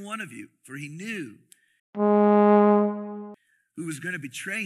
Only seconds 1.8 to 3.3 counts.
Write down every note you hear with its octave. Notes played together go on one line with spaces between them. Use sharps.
G#3